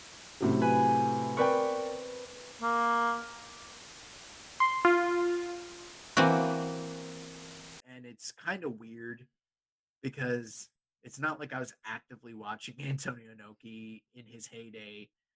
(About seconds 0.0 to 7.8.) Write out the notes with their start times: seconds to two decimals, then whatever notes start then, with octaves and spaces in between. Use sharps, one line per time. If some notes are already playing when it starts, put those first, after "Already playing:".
0.41 A2 C3 F#3
0.61 B4 G#5
1.37 C4 A#4 B4 D5 G5 C#6
2.62 A#3
4.60 C6
4.85 F4
6.17 E3 A#3 C4 F#4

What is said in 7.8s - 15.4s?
And it's kind of weird because it's not like I was actively watching Antonio Inoki in his heyday